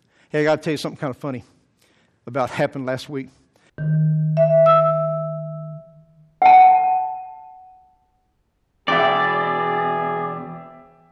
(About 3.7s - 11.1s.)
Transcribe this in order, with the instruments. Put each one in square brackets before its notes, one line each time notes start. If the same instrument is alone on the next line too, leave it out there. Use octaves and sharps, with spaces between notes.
[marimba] D#3
E5
E6
[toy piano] F#5 A5
[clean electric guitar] E2 B2 [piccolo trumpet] G#4 [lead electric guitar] D5 [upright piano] E5 G5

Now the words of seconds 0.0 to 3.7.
Hey, I got to tell you something kind of funny about happened last week.